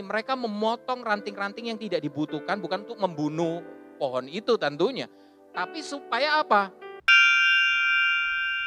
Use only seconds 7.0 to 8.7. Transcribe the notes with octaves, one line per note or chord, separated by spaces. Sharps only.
F6 G6 D7 D#7 F7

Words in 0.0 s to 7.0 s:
Mereka memotong ranting-ranting yang tidak dibutuhkan bukan untuk membunuh pohon itu tentunya. Tapi supaya apa?